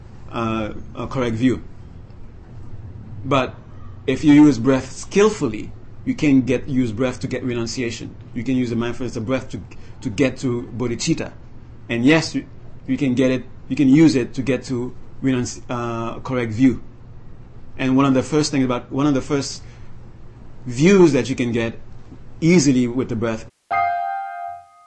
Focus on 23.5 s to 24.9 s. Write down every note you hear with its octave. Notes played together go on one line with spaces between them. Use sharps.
F5 G5 D#6 C7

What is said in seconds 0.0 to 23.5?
uh, a correct view. But if you use breath skillfully, you can get use breath to get renunciation. You can use the mindfulness of breath to to get to bodhicitta. And yes, you, you can get it. You can use it to get to renunci- uh, correct view. And one of the first things about one of the first views that you can get easily with the breath